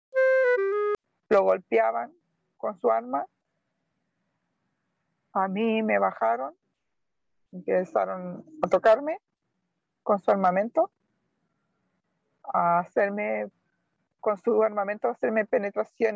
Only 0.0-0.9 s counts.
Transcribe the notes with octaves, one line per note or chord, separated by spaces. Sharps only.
C5
B4
G4
G#4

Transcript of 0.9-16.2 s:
lo golpeaban con su arma a mí me bajaron, empezaron a tocarme con su armamento, a hacerme, con su armamento, hacerme penetración